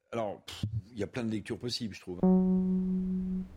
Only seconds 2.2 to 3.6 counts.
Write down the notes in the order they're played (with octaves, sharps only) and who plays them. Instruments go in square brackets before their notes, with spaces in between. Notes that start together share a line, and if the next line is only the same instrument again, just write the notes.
[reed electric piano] F#3